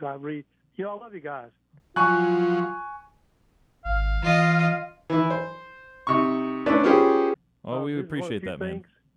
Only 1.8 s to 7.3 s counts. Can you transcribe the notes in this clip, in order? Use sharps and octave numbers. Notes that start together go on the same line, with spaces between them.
F3 F#3 F4 G#5 C#6 F#6
G#1 F5
E3 F4 D#5
E3 E4
C5
C3 D#4 C#6
A3 C#4 D4 A4 B4 D5
B3 C#4 F4 G4 G#4 C5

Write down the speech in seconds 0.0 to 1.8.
I read. You know, I love you guys.